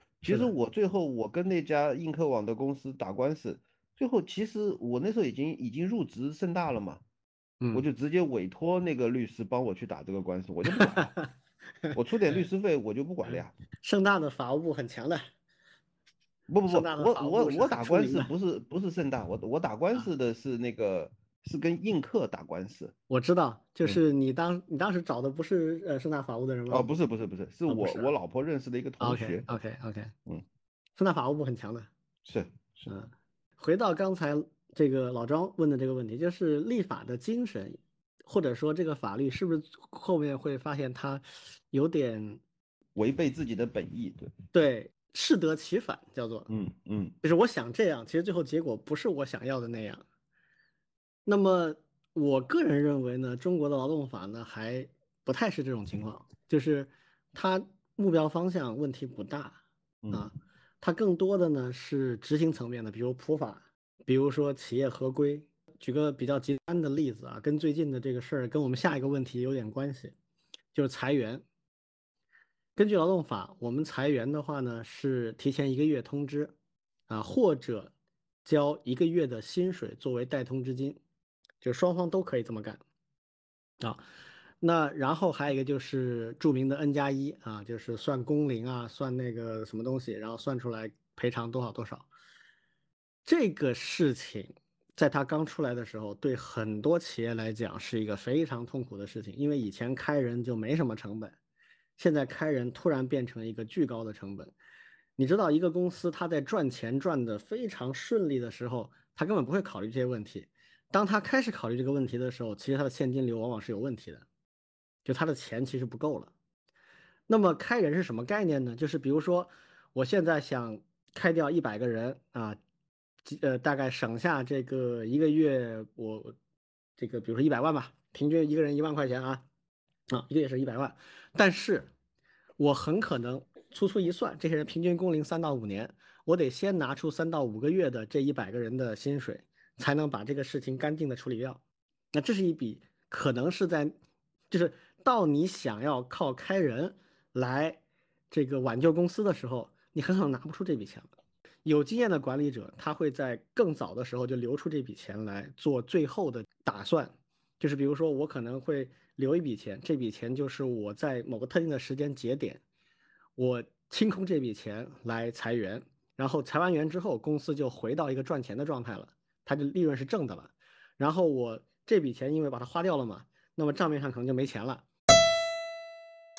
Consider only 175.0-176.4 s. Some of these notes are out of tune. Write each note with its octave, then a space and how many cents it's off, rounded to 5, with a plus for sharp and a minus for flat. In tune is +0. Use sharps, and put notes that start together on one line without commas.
E5 +15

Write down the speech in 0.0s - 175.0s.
其实我最后我跟那家映客网的公司打官司，最后其实我那时候已经已经入职盛大了嘛，嗯，我就直接委托那个律师帮我去打这个官司，我就不管了，我出点律师费我就不管了呀。盛大的法务部很强的，不不不，我我我打官司不是不是盛大，我我打官司的是那个是跟映客打官司。我知道，就嗯是你当你当时找的不是呃盛大法务的人吗？哦，不是不是不是，是我我老婆认识的一个同学 OK，OK OK，嗯，盛大法务部很强的。是是嗯，回到刚才这个老张问的这个问题，就是立法的精神，或者说这个法律是不是后面会发现它有点违背自己的本意，对，对适得其反，叫做嗯嗯就是我想这样，其实最后结果不是我想要的那样。那么我个人认为呢，中国的劳动法呢还不太是这种情况，就是它目标方向问题不大嗯啊，它更多的呢是执行层面的，比如普法，比如说企业合规。举个比较极端的例子啊，跟最近的这个事儿跟我们下一个问题有点关系，就是裁员。根据劳动法，我们裁员的话呢，是提前一个月通知，啊，或者交一个月的薪水作为代通知金，就双方都可以这么干，啊，那然后还有一个就是著名的 N 加一啊，就是算工龄啊，算那个什么东西，然后算出来赔偿多少多少。这个事情在它刚出来的时候，对很多企业来讲是一个非常痛苦的事情，因为以前开人就没什么成本。现在开人突然变成一个巨高的成本，你知道，一个公司它在赚钱赚得非常顺利的时候，它根本不会考虑这些问题。当他开始考虑这个问题的时候，其实他的现金流往往是有问题的，就他的钱其实不够了。那么开人是什么概念呢？就是比如说，我现在想开掉一百个人啊，呃，大概省下这个一个月我这个比如说一百万吧，平均一个人一万块钱啊。啊，一个月是一百万，但是我很可能粗粗一算，这些人平均工龄三到五年，我得先拿出三到五个月的这一百个人的薪水，才能把这个事情干净的处理掉。那这是一笔可能是在，就是到你想要靠开人来这个挽救公司的时候，你很可能拿不出这笔钱了。有经验的管理者，他会在更早的时候就留出这笔钱来做最后的打算。就是比如说，我可能会留一笔钱，这笔钱就是我在某个特定的时间节点，我清空这笔钱来裁员，然后裁完员之后，公司就回到一个赚钱的状态了，它的利润是正的了。然后我这笔钱因为把它花掉了嘛，那么账面上可能就没钱了。